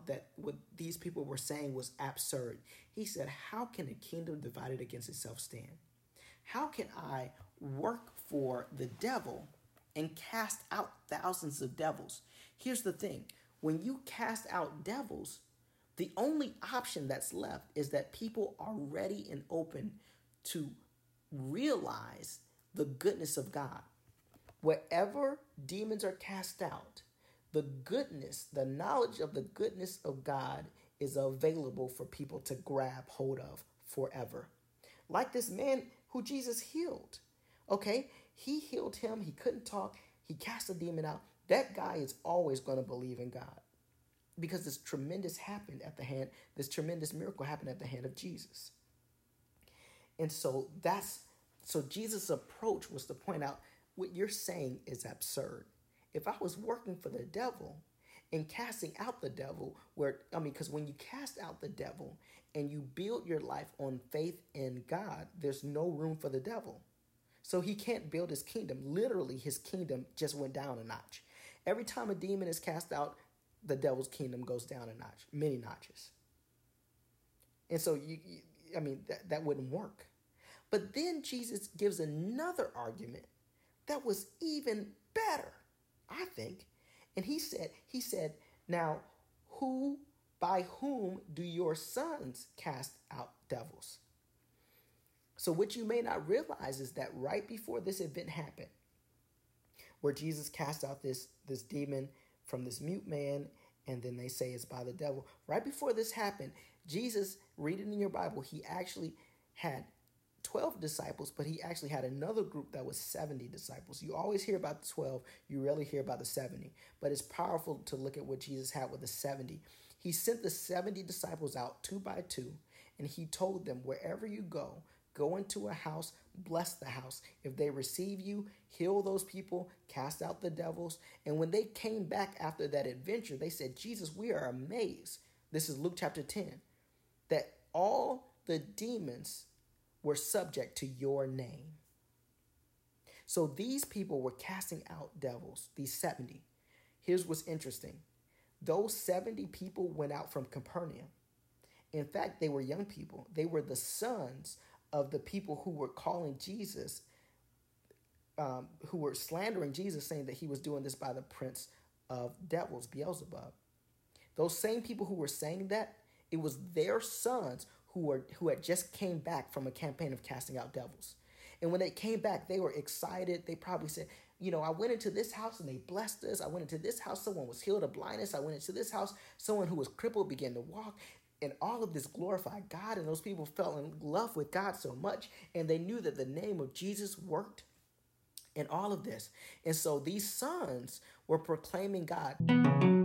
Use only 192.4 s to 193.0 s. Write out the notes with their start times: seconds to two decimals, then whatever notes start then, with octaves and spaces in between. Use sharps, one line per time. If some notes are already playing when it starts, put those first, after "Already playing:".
Already playing: B2 E3
192.49 B3
192.64 C#3
192.81 F#3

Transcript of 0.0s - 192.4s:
that what these people were saying was absurd. He said, "How can a kingdom divided against itself stand? How can I work for the devil and cast out thousands of devils?" Here's the thing. When you cast out devils, the only option that's left is that people are ready and open to realize the goodness of God. Wherever demons are cast out, the goodness, the knowledge of the goodness of God is available for people to grab hold of forever. Like this man who Jesus healed. Okay, he healed him, he couldn't talk, he cast a demon out. That guy is always going to believe in God because this tremendous happened at the hand, this tremendous miracle happened at the hand of Jesus. And so that's so Jesus' approach was to point out what you're saying is absurd. If I was working for the devil and casting out the devil, where I mean, because when you cast out the devil and you build your life on faith in God, there's no room for the devil. So he can't build his kingdom. Literally, his kingdom just went down a notch. Every time a demon is cast out, the devil's kingdom goes down a notch, many notches. And so you, you I mean that, that wouldn't work. But then Jesus gives another argument that was even better, I think. And he said, he said, now who by whom do your sons cast out devils? So what you may not realize is that right before this event happened, where Jesus cast out this this demon from this mute man, and then they say it's by the devil. Right before this happened, Jesus, read it in your Bible, he actually had 12 disciples, but he actually had another group that was 70 disciples. You always hear about the 12, you rarely hear about the 70. But it's powerful to look at what Jesus had with the 70. He sent the 70 disciples out two by two, and he told them, Wherever you go, Go into a house, bless the house. If they receive you, heal those people, cast out the devils. And when they came back after that adventure, they said, Jesus, we are amazed. This is Luke chapter 10, that all the demons were subject to your name. So these people were casting out devils, these 70. Here's what's interesting those 70 people went out from Capernaum. In fact, they were young people, they were the sons of the people who were calling Jesus, um, who were slandering Jesus, saying that he was doing this by the prince of devils, Beelzebub. Those same people who were saying that, it was their sons who were who had just came back from a campaign of casting out devils. And when they came back, they were excited. They probably said, you know, I went into this house and they blessed us. I went into this house, someone was healed of blindness. I went into this house, someone who was crippled began to walk and all of this glorified God, and those people fell in love with God so much, and they knew that the name of Jesus worked. in all of this. And so these sons were proclaiming God.